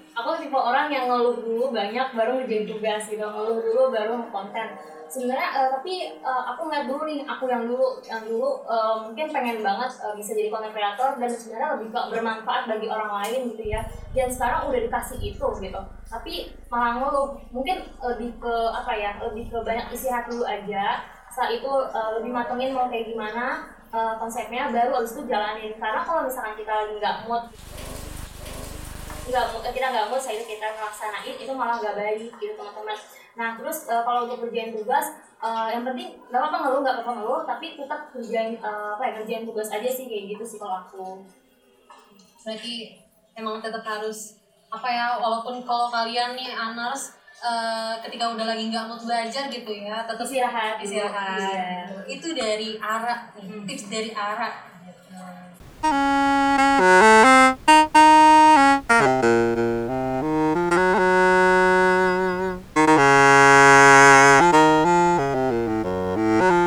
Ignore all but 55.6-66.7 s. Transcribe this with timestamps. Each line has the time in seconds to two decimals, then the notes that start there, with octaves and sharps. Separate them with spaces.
55.83 D#4
55.92 C#4
56.58 C#4
56.80 F#3
57.02 A3
57.24 C4
57.68 D#4
57.95 D#4
58.57 C#4
58.90 A#3
59.01 C#3
59.06 C3
59.22 A#2
59.56 A#2
59.89 C3
60.22 D#3
60.55 F3
60.71 F3
60.77 F#3
60.95 A3
60.98 F#3
62.76 D#3
62.87 D#3
62.98 C#3
64.41 F3
64.52 D#3
64.85 F3
65.18 C#3
65.35 C3
65.51 A#2
65.68 A2
65.84 F#2
66.17 A2
66.41 F#3
66.50 F3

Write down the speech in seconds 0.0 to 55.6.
aku tipe orang yang ngeluh dulu banyak baru ngerjain tugas gitu, ngeluh dulu baru konten. Sebenarnya eh, tapi eh, aku ngeliat dulu nih, aku yang dulu, yang dulu eh, mungkin pengen banget eh, bisa jadi content creator dan sebenarnya lebih bermanfaat bagi orang lain gitu ya. Dan sekarang udah dikasih itu gitu. Tapi malah ngeluh, mungkin lebih ke apa ya, lebih ke banyak istirahat dulu aja. Setelah itu eh, lebih matengin mau kayak gimana, uh, konsepnya baru abis itu jalanin karena kalau misalkan kita lagi nggak mood nggak kita nggak mood saya itu kita ngelaksanain itu malah nggak baik gitu teman-teman. Nah terus uh, kalau untuk kerjain tugas uh, yang penting nggak apa-apa ngeluh nggak apa-apa ngeluh tapi tetap kerjain uh, apa ya kerjain tugas aja sih kayak gitu sih kalau aku. Berarti emang tetap harus apa ya walaupun kalau kalian nih Anars eh, ketika udah lagi nggak mood belajar gitu ya tetap istirahat istirahat. Iya. itu dari Ara nih, tips dari Ara